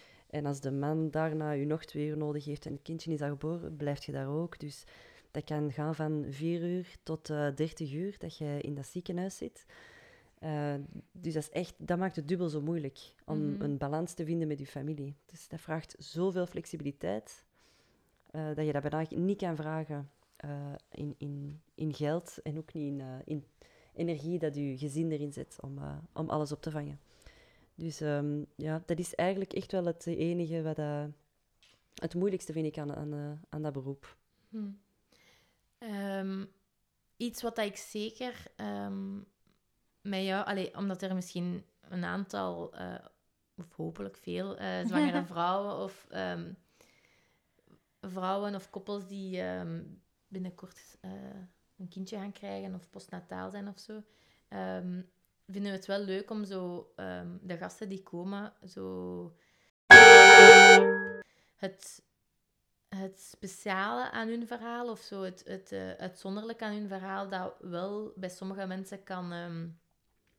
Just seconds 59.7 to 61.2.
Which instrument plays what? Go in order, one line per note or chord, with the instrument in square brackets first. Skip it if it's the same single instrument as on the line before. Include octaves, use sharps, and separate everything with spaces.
[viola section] G3 A4 A#4 [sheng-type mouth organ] F#5 G5 [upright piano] G#6